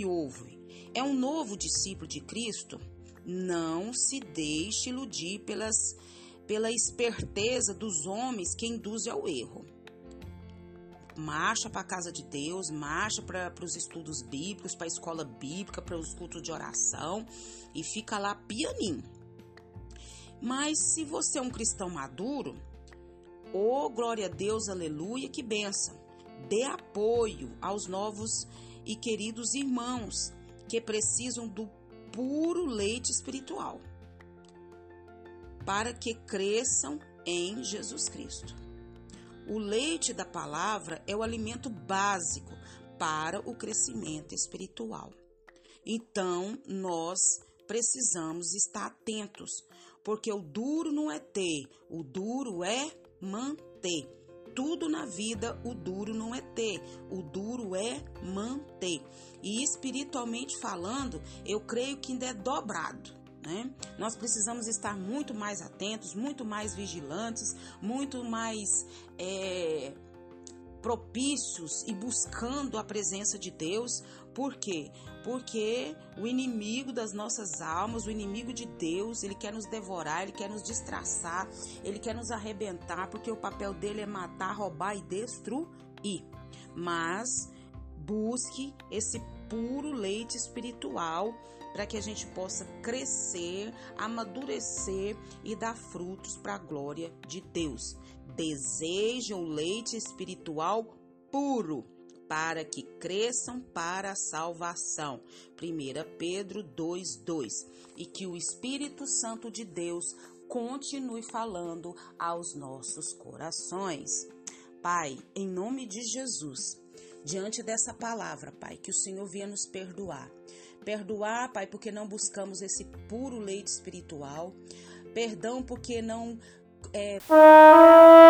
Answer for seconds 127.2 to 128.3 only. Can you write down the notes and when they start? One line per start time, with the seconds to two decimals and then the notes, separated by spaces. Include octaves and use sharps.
127.32 D#4
127.73 E4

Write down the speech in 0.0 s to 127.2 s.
ouve é um novo discípulo de Cristo, não se deixe iludir pelas, pela esperteza dos homens que induzem ao erro. Marcha para a casa de Deus, marcha para os estudos bíblicos, para a escola bíblica, para os cultos de oração e fica lá pianinho. Mas se você é um cristão maduro, oh glória a Deus, aleluia, que benção. Dê apoio aos novos e queridos irmãos que precisam do puro leite espiritual, para que cresçam em Jesus Cristo. O leite da palavra é o alimento básico para o crescimento espiritual. Então, nós precisamos estar atentos, porque o duro não é ter, o duro é manter tudo na vida, o duro não é ter, o duro é manter. E espiritualmente falando, eu creio que ainda é dobrado. Né? Nós precisamos estar muito mais atentos, muito mais vigilantes, muito mais é, propícios e buscando a presença de Deus. Por quê? Porque o inimigo das nossas almas, o inimigo de Deus, ele quer nos devorar, ele quer nos destraçar, ele quer nos arrebentar, porque o papel dele é matar, roubar e destruir. Mas busque esse puro leite espiritual para que a gente possa crescer, amadurecer e dar frutos para a glória de Deus. Deseja o leite espiritual puro para que cresçam para a salvação. 1 Pedro 2:2. E que o Espírito Santo de Deus continue falando aos nossos corações. Pai, em nome de Jesus, diante dessa palavra, Pai, que o Senhor venha nos perdoar. Perdoar, Pai, porque não buscamos esse puro leite espiritual. Perdão porque não é,